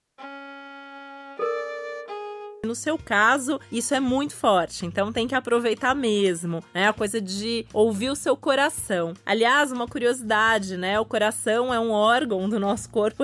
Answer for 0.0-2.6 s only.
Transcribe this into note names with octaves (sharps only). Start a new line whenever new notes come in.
C#4
A4 A#4 D5
G#4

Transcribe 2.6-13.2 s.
no seu caso, isso é muito forte. Então tem que aproveitar mesmo, né? A coisa de ouvir o seu coração. Aliás, uma curiosidade, né? O coração é um órgão do nosso nosso corpo